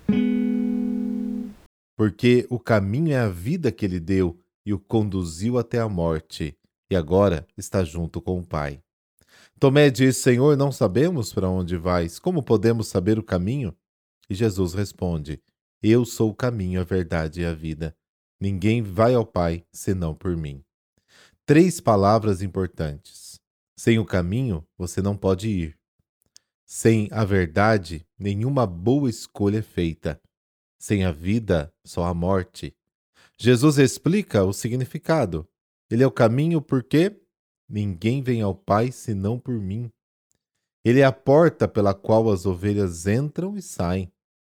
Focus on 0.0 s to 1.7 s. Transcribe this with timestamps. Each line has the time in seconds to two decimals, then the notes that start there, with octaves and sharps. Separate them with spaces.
0.09 G#3 B3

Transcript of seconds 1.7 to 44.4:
porque o caminho é a vida que ele deu e o conduziu até a morte, e agora está junto com o Pai. Tomé diz: Senhor, não sabemos para onde vais, como podemos saber o caminho? E Jesus responde: Eu sou o caminho, a verdade e a vida. Ninguém vai ao Pai senão por mim. Três palavras importantes. Sem o caminho, você não pode ir. Sem a verdade, nenhuma boa escolha é feita. Sem a vida, só a morte. Jesus explica o significado. Ele é o caminho porque ninguém vem ao Pai senão por mim. Ele é a porta pela qual as ovelhas entram e saem.